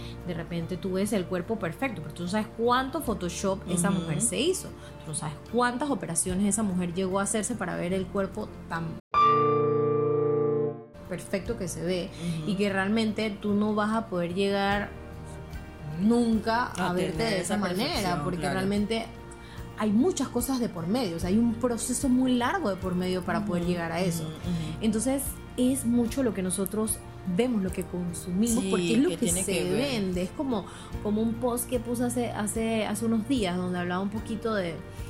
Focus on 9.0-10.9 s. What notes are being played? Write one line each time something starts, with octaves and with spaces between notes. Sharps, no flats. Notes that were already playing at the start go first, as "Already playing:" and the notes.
A#2 D3 D6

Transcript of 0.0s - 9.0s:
de repente tú ves el cuerpo perfecto, pero tú no sabes cuánto Photoshop esa mujer se hizo, tú no sabes cuántas operaciones esa mujer llegó a hacerse para ver el cuerpo tan